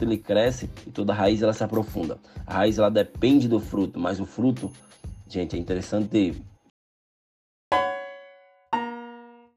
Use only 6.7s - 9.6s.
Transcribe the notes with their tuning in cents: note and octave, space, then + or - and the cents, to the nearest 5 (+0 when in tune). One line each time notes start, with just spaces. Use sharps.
C#5 +10 F#5 +5 B5 +35
A#3 +35 A#5 +0